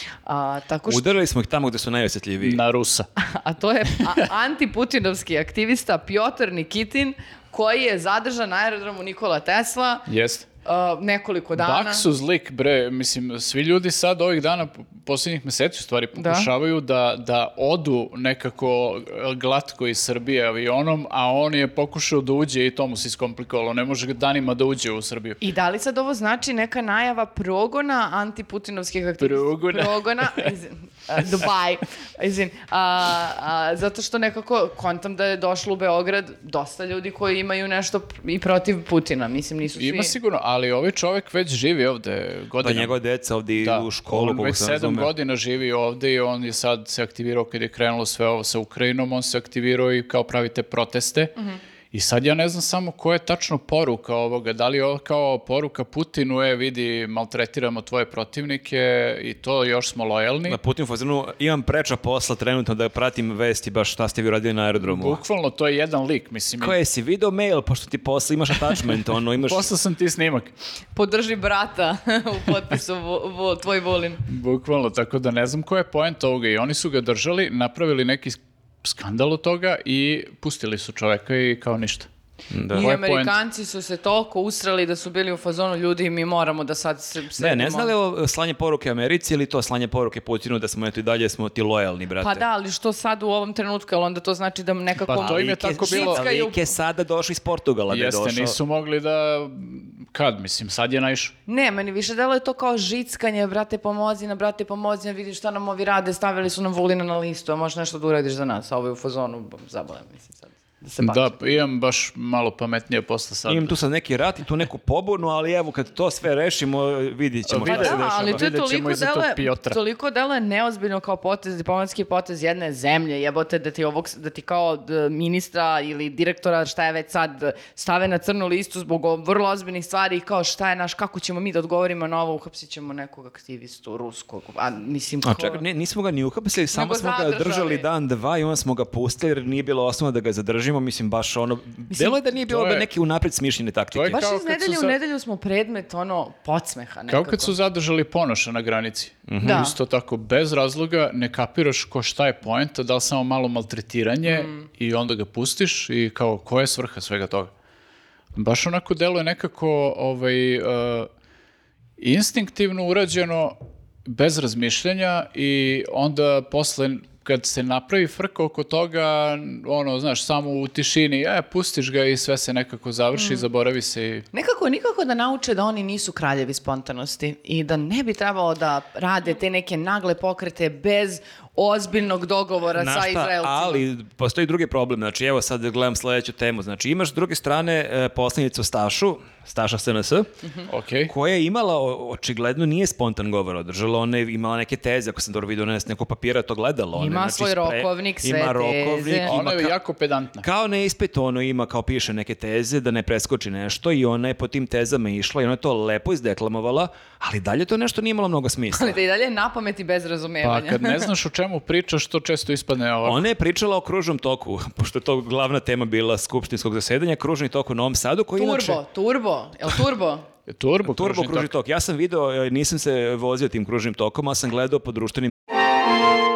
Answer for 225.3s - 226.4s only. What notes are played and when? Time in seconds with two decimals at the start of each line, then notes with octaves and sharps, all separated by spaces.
225.52 A3 C4 G4 A#5
225.85 A#3 F4 A4 C6